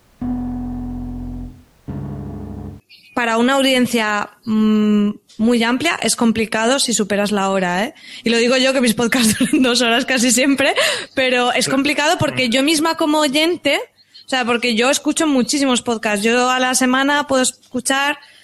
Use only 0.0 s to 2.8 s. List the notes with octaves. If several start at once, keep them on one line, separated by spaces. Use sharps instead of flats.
F1 B3
C#2 G2 C#3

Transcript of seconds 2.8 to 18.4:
para una audiencia mmm, muy amplia es complicado si superas la hora, ¿eh? Y lo digo yo que mis podcasts duran dos horas casi siempre, pero es complicado porque yo misma como oyente, o sea, porque yo escucho muchísimos podcasts. Yo a la semana puedo escuchar